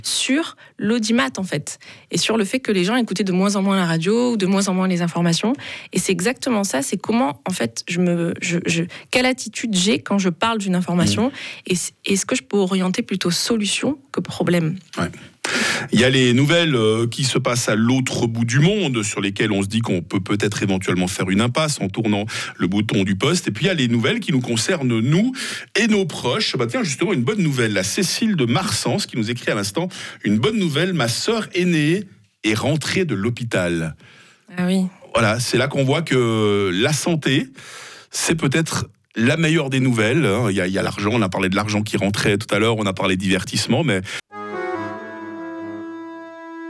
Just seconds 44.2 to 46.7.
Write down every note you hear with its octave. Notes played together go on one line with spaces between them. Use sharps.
G#2 G#4
F3 F#4
G#2 E4
A3
G#2
F3
G#2